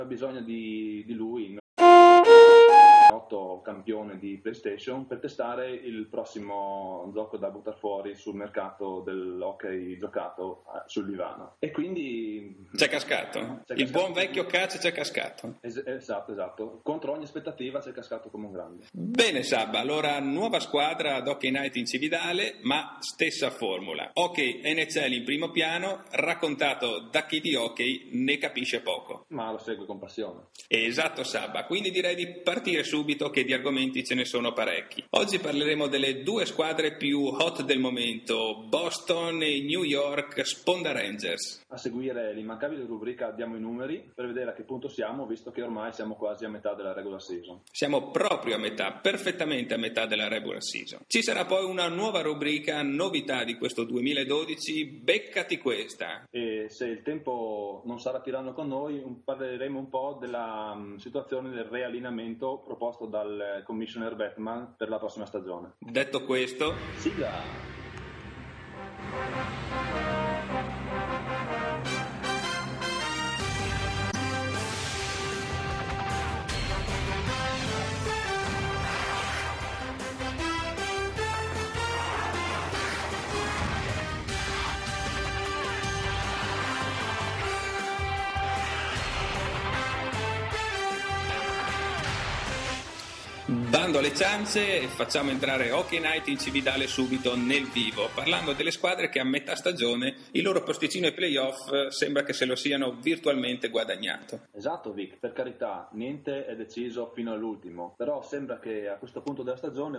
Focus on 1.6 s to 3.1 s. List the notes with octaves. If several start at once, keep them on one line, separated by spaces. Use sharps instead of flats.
F4
A#4
G#5